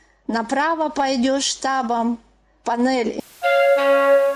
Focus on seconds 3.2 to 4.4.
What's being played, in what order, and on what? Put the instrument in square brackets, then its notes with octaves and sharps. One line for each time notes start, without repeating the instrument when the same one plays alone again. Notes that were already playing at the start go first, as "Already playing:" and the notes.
[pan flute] C#5 [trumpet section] F5
[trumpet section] C#4 [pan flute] C#5